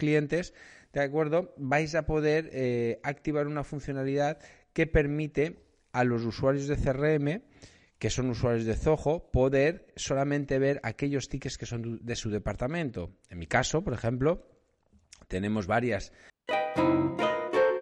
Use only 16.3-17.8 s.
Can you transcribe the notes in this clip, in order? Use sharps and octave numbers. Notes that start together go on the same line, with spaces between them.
B4 D#5 G5
C#2 F#2 C4 D#4 E4
F4 A#4 B4 D#5
F#4 A4 A#4 C5